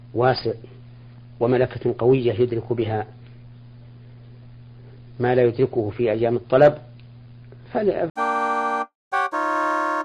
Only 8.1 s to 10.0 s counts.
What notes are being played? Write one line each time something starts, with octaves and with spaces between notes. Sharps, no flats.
A#3 D4 G5
G4 C#5 F#5 G5
D#4 F4 C#5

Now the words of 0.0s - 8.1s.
واسع وملكة قوية يدرك بها ما لا يدركه في أيام الطلب